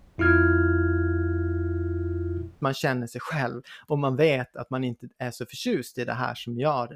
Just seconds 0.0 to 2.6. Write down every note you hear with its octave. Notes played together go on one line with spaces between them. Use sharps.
F2 E4 F4 F6 G#6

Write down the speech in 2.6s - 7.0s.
man känner sig själv och man vet att man inte är så förtjust i det här som jag